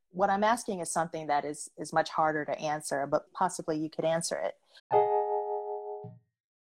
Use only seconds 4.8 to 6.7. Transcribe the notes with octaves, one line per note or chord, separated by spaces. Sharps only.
G#4 D#5 F#5 G#5 A5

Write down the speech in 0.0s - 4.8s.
What I'm asking is something that is is much harder to answer, but possibly you could answer it.